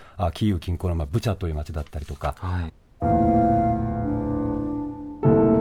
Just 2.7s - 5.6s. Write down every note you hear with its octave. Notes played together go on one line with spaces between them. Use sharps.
D1 A#1 E2 F5
D4
F1 C2 A#3 A4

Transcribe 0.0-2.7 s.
あキーウ近郊の、まあ、ブチャという街だったりとか、はい。